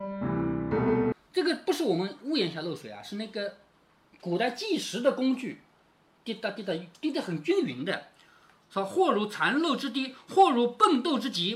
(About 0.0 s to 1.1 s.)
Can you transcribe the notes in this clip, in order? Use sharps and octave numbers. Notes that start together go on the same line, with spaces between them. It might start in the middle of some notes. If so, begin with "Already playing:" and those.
Already playing: G3
D2 C3 E3
C2 B2 A3
A3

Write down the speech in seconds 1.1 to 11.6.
这个不是我们屋檐下漏水啊，是那个古代计时的工具，滴答滴答滴得很均匀的。说或如蚕漏之滴，或如蹦豆之急。